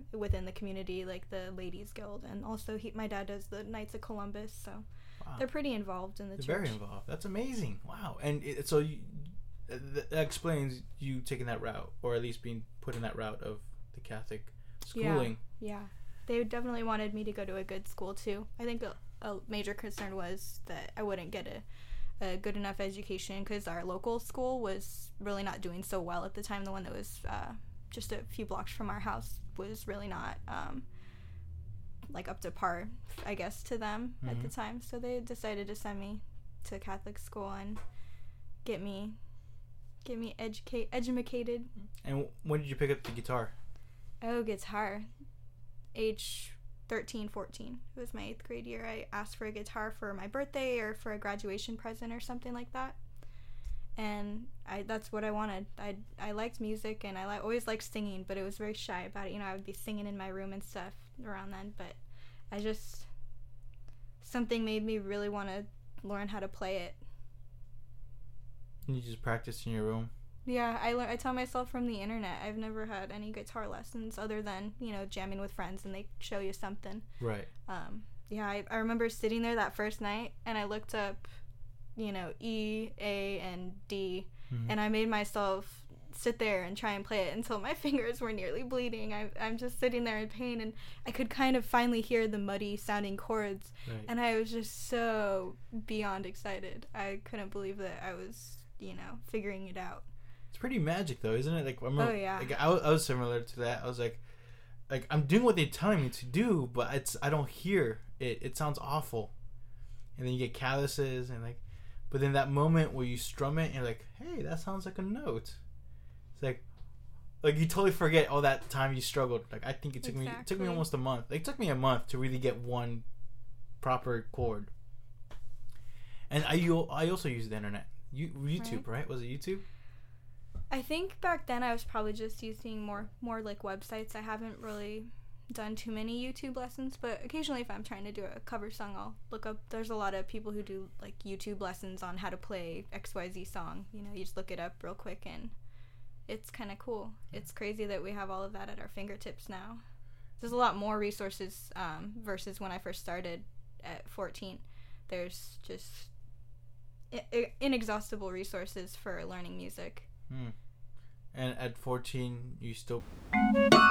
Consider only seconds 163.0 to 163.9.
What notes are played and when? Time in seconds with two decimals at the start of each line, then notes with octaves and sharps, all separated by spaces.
163.33 G#3 A3 C4 F#5
163.53 C#5
163.72 F#5 C#6 D6 E6 F#6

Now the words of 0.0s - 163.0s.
within the community, like the Ladies Guild, and also he, my dad does the Knights of Columbus. So Wow. they're pretty involved in the They're church. very involved. That's amazing. Wow. And it, so you, that explains you taking that route, or at least being put in that route of the Catholic schooling. Yeah, they definitely wanted me to go to a good school too. I think a, a major concern was that I wouldn't get a, a good enough education because our local school was really not doing so well at the time. The one that was uh, just a few blocks from our house was really not um, like up to par, I guess, to them at the Mhm. time. So they decided to send me to Catholic school and get me get me educate educated And when did you pick up the guitar? Oh, guitar. Age 13, 14. It was my eighth grade year. I asked for a guitar for my birthday or for a graduation present or something like that. And I that's what I wanted. I I liked music and I li- always liked singing, but it was very shy about it. You know, I would be singing in my room and stuff around then, but I just something made me really want to learn how to play it. You just practiced in your room. Yeah, I lear- I tell myself from the internet. I've never had any guitar lessons other than you know jamming with friends and they show you something. Right. Um, yeah, I, I remember sitting there that first night and I looked up, you know, E, A, and D, Mhm. and I made myself sit there and try and play it until my fingers were nearly bleeding. I, I'm just sitting there in pain and I could kind of finally hear the muddy sounding chords, Right. and I was just so beyond excited. I couldn't believe that I was, you know, figuring it out. Pretty magic though, isn't it? Like I remember, Oh, yeah. Like I, was- I was similar to that. I was like, like I'm doing what they're telling me to do, but it's I don't hear it. It sounds awful, and then you get calluses and like, but then that moment where you strum it and you're like, hey, that sounds like a note. It's like, like you totally forget all that time you struggled. Like I think it took me it took me almost a month. It took me a month to really get one proper chord. And I I also use the internet. You, YouTube, right? Was it YouTube? I think back then I was probably just using more more like websites. I haven't really done too many YouTube lessons, but occasionally if I'm trying to do a cover song, I'll look up. There's a lot of people who do like YouTube lessons on how to play XYZ song. You know, you just look it up real quick and it's kind of cool. It's crazy that we have all of that at our fingertips now. There's a lot more resources um, versus when I first started at 14. There's just inexhaustible resources for learning music. Hmm. And at 14, you still